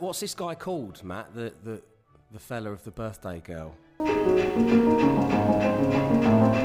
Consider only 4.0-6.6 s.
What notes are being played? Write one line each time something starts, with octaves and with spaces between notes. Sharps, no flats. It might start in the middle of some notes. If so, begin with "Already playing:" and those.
Already playing: D#4
G#4
F#3
F#3
A#3
A#3
D#4
C#3
G#2
G#2
G#2
C4
C#3
C#3
A#3
A2
C4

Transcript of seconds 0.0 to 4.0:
What's this guy called, Matt? The the the fella of the birthday girl.